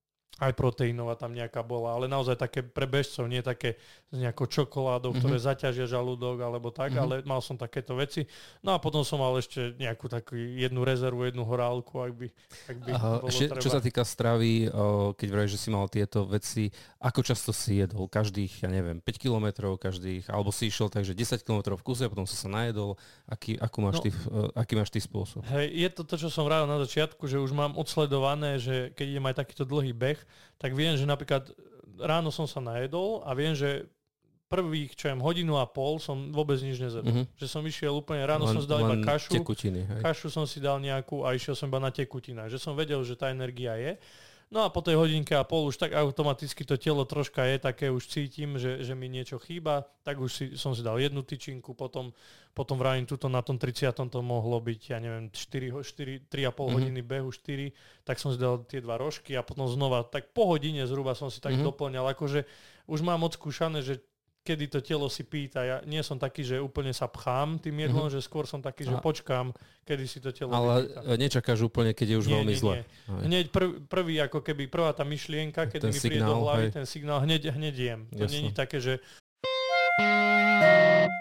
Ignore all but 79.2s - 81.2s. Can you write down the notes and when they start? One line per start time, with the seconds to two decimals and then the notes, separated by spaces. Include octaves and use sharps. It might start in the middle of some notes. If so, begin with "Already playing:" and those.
79.44 C5
79.70 F5
79.99 G#3
80.61 E3 F#3 D#5